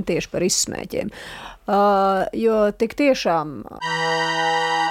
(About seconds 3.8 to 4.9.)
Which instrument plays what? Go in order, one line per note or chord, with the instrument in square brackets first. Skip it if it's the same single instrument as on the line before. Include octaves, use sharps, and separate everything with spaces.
[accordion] E3 A#5 B5 G6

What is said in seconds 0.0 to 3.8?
tieši par izsmēķiem. Uh, jo tik tiešām